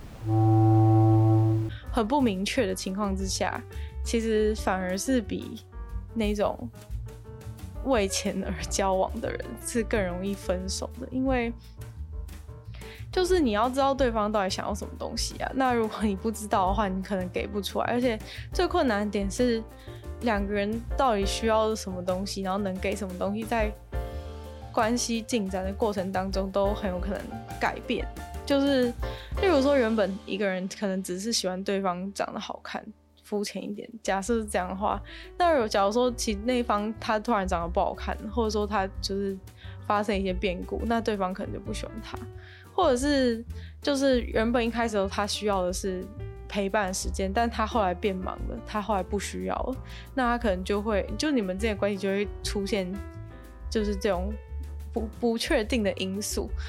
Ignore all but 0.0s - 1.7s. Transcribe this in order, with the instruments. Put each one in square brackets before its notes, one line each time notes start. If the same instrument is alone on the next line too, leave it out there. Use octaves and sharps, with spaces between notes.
[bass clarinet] A2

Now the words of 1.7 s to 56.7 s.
很不明确的情况之下，其实反而是比那种为钱而交往的人是更容易分手的，因为。就是你要知道对方到底想要什么东西啊。那如果你不知道的话，你可能给不出来。而且最困难的点是，两个人到底需要什么东西，然后能给什么东西，在关系进展的过程当中都很有可能改变。就是，例如说，原本一个人可能只是喜欢对方长得好看、肤浅一点。假设是这样的话，那如果假如说其那一方他突然长得不好看，或者说他就是发生一些变故，那对方可能就不喜欢他。或者是，就是原本一开始他需要的是陪伴时间，但他后来变忙了，他后来不需要了，那他可能就会，就你们之间关系就会出现，就是这种不不确定的因素，